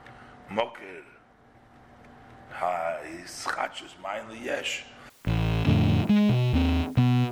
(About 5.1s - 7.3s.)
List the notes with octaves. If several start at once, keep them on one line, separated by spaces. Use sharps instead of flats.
A1
F2 A2 D3
G#3
B2
D#2 C4
B2 B3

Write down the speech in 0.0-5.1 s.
Moker, Ha Ischachus, Mayin Yesh,